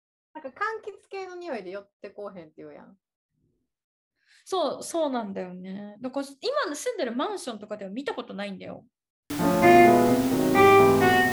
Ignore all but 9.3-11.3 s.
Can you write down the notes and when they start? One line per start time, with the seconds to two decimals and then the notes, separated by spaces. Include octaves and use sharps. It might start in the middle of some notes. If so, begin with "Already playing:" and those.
Already playing: D3
9.39 F3 A3 C#4
9.62 B2 F4
9.85 G#3 B3 E4
10.09 C3
10.31 D#3 F#3
10.55 G#2 G4
10.78 E3 A3 C4 E4
11.01 B2 F#4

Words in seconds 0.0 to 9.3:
なんか柑橘系の匂いで寄ってこうへんって言うやん。そう、そうなんだよね。だから今の住んでるマンションとかでは見たことないんだよ。